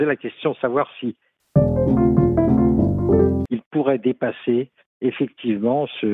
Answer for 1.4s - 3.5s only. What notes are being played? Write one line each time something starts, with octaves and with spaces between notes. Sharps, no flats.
E1 D5
C5
D2 C3
F4
E1 F4
E4
D2 C3
F4
G1 E4
F4
F2 C3 G3 A4
G4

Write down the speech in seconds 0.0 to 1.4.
la question de savoir si